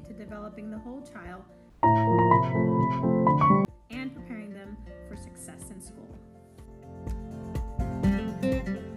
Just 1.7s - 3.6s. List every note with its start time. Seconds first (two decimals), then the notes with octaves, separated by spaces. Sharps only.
1.83 A2 A#5
2.07 F3 A#3
2.19 A#5
2.30 C3 B5
2.54 F3 A3 C4
2.79 C3
3.03 F3 A3 C4
3.26 D3 B5
3.41 C#6
3.50 G3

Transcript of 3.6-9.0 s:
and preparing them for success in school.